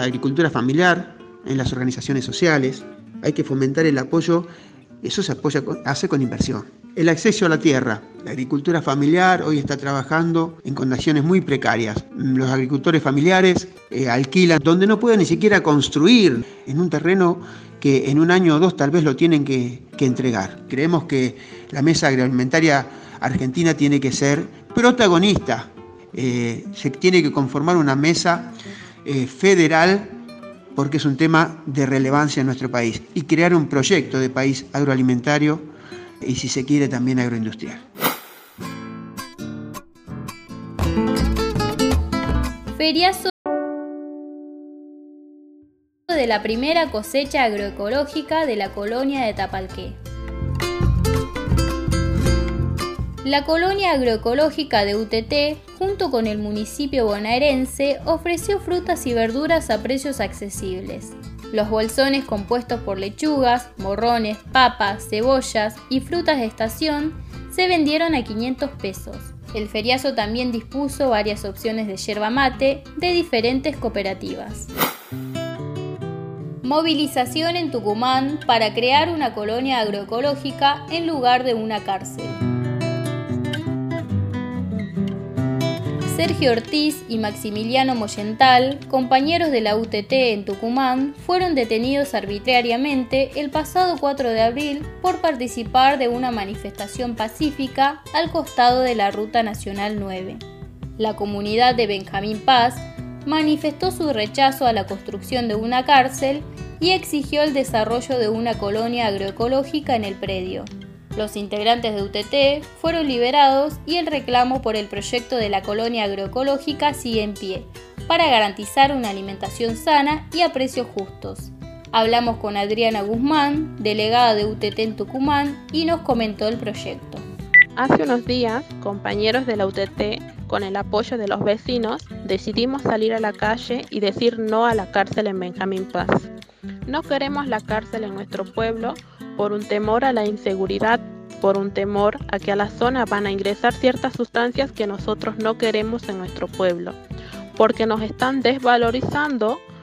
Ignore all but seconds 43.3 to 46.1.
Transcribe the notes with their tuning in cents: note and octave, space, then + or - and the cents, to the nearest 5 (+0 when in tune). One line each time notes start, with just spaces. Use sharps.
D4 +0 F#4 +0